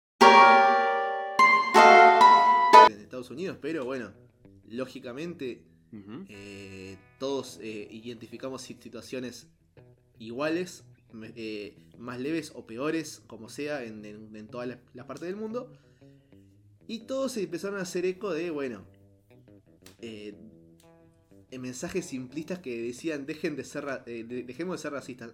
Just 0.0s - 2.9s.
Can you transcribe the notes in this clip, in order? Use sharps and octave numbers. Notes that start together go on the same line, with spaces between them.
G4 A#4 C#5 D5
C6
F#4 A4 D#5 F5
B5
A4 B4 D#5 B5